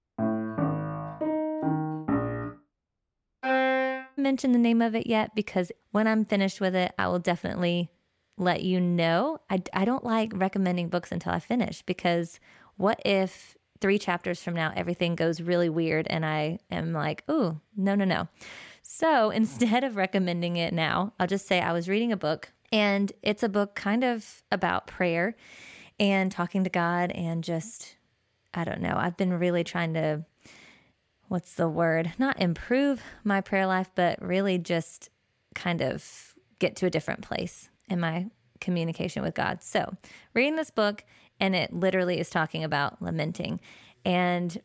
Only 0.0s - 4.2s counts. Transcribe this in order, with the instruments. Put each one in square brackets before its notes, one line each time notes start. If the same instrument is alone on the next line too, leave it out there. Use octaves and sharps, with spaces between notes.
[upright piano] A2
G#1
D#4
D#3
A#1
[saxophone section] C4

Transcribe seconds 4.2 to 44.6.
mention the name of it yet because when I'm finished with it, I will definitely let you know. I, I don't like recommending books until I finish because what if three chapters from now everything goes really weird and I am like, oh, no, no, no. So instead of recommending it now, I'll just say I was reading a book and it's a book kind of about prayer and talking to God and just, I don't know, I've been really trying to, what's the word? Not improve my prayer life, but really just kind of get to a different place in my communication with God. So, reading this book, and it literally is talking about lamenting. And